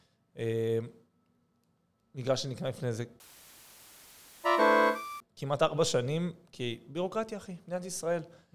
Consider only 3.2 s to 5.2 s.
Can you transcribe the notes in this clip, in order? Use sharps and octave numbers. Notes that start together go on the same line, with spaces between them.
F4 D5 E5 A#5 B5
A3 D4 E4 B4 C5 C#6
D6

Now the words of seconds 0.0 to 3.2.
אה, מגרש שנקנה לפני איזה